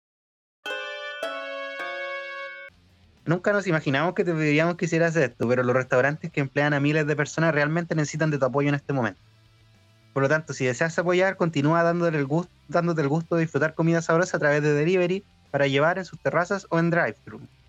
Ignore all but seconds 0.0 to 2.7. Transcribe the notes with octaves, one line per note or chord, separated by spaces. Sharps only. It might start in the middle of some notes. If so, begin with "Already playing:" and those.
G#4 C5 D5 F#6 E7 G7
C#4 C#5 E5
F3 G6 C#7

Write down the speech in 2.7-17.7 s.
Nunca nos imaginamos que te pediríamos que hicieras esto, pero los restaurantes que emplean a miles de personas realmente necesitan de tu apoyo en este momento. Por lo tanto, si deseas apoyar, continúa dándole el gusto, dándote el gusto de disfrutar comida sabrosa a través de delivery para llevar en sus terrazas o en drive-thru.